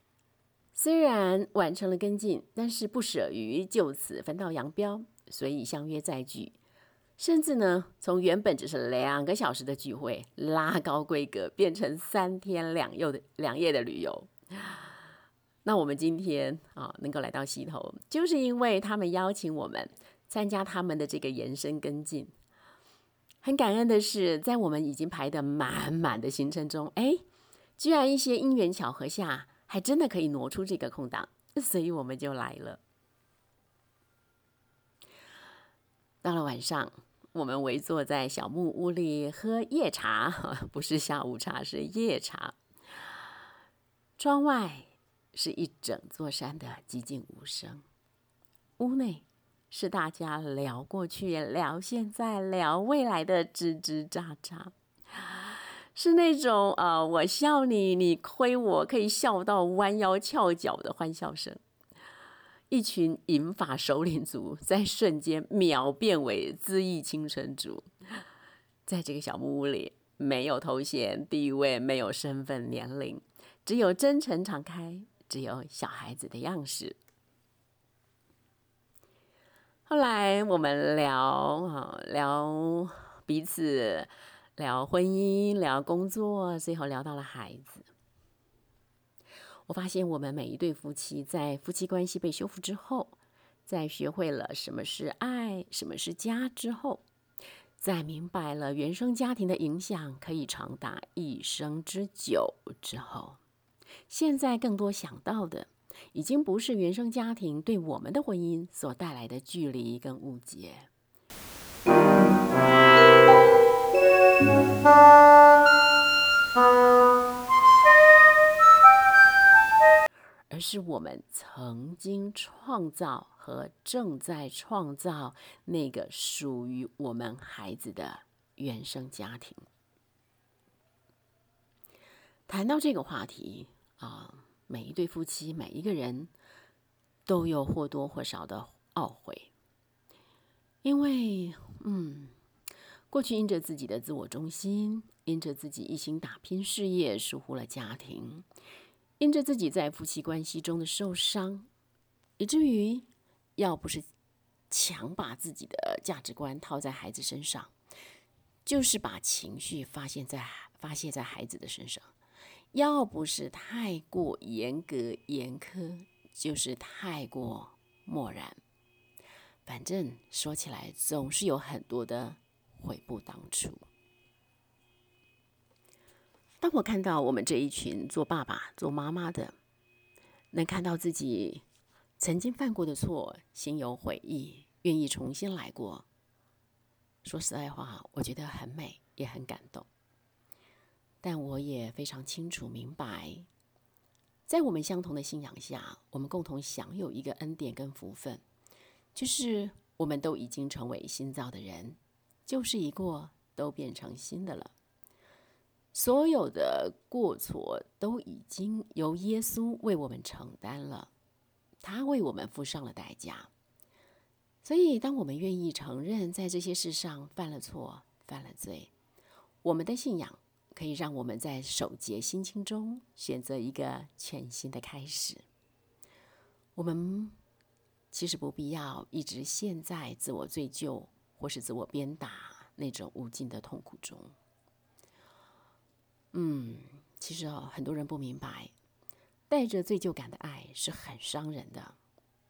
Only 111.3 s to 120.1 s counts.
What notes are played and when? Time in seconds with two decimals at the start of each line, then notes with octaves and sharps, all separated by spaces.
111.87 G2 D#3 G3 B3 F4
112.16 F#3
112.52 C3 E4
112.94 A#4 B4
113.28 G5 B5
113.93 F#4 C#5 E7
114.40 G#2 C#4
114.85 D4
115.66 F6
116.56 B3
117.49 C6
117.62 C6
117.85 D#5
118.60 E6
118.83 G5
119.12 G6
119.53 A5
119.80 D#5